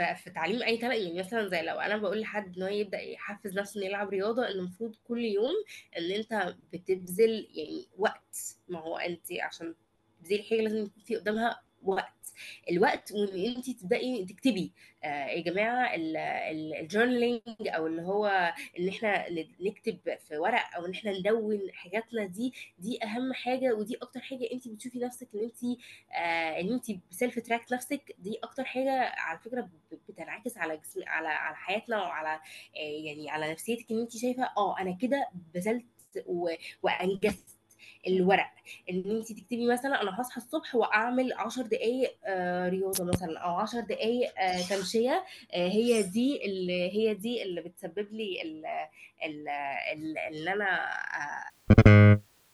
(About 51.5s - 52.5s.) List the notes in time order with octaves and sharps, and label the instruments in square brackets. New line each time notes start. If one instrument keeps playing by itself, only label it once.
[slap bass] G#2
A2
G#2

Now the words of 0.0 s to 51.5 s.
في تعليم أي طريقه يعني مثلا زي لو أنا بقول لحد إن هو يبدأ يحفز نفسه إنه يلعب رياضة ان المفروض كل يوم إن أنت بتبذل يعني وقت. ما هو انت عشان تبذلي حاجة لازم في قدامها وقت. الوقت وإن انت تبداي تكتبي. آه يا جماعة ال journaling أو اللي هو إن إحنا نكتب في ورق أو إن إحنا ندون حاجاتنا دي دي أهم حاجة ودي أكتر حاجة انت بتشوفي نفسك إن انت آه إن انت self track نفسك. دي أكتر حاجة على فكرة بتنعكس على جسم على على حياتنا وعلى آه يعني على نفسيتك إن انت شايفة آه أنا كده بذلت وأنجزت. الورق إن انت تكتبي مثلا أنا هصحى الصبح وأعمل 10 دقائق آه رياضة مثلا أو 10 دقائق آه تمشية آه هي دي اللي هي دي اللي بتسبب لي إن أنا